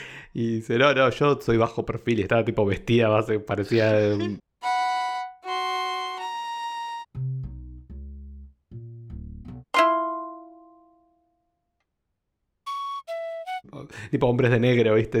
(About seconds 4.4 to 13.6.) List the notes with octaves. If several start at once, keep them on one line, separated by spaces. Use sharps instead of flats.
F#5 B5
F#4 C6
A#5
C3
B1 D#4
C#2
A#2
D1
B1 B3
E4 F4 C6
C#6
E5
F#5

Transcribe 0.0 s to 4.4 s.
Y dice, no, no, yo soy bajo perfil. Y estaba tipo vestida, parecía